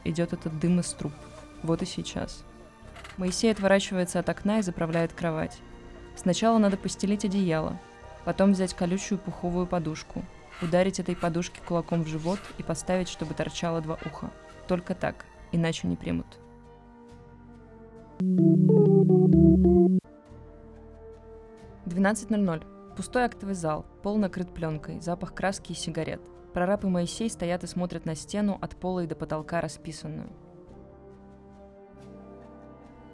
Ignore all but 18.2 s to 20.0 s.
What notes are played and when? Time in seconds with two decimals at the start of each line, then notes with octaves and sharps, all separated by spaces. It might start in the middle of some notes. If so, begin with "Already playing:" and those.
Already playing: F#3
18.38 D#3 E4
18.69 A4
18.77 G#4
18.86 F#3 G4
19.09 F#4
19.33 D2 E4
19.64 F4